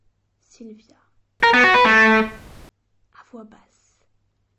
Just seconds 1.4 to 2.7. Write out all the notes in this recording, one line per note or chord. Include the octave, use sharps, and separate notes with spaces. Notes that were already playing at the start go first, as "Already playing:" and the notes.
A#4
B3
F#4
B4
A3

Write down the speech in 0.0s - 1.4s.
Sylvia,